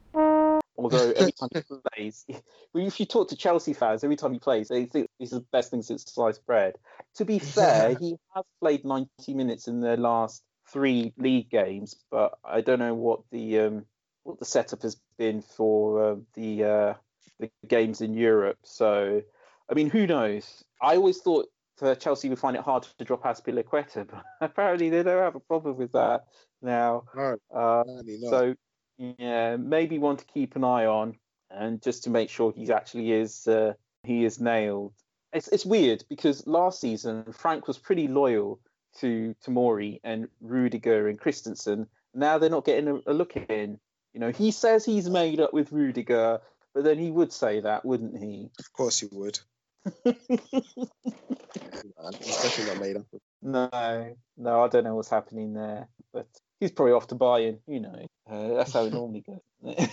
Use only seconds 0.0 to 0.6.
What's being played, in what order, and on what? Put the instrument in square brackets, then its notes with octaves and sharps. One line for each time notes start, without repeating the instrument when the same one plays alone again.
[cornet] D#4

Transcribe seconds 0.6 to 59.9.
Although every time he plays, if you talk to Chelsea fans, every time he plays, they think he's the best thing since sliced bread. To be fair, he has played 90 minutes in their last three league games, but I don't know what the um, what the setup has been for uh, the uh, the games in Europe. So, I mean, who knows? I always thought uh, Chelsea would find it hard to drop Azpilicueta, but apparently they don't have a problem with that now. No, Uh, so yeah, maybe one to keep an eye on, and just to make sure he actually is uh, he is nailed. It's it's weird because last season Frank was pretty loyal to Tomori and Rudiger and Christensen. Now they're not getting a, a look in. You know, he says he's made up with Rudiger, but then he would say that, wouldn't he? Of course he would. Man, he's definitely not made up. No, no, I don't know what's happening there, but he's probably off to Bayern. You know, uh, that's how it normally goes.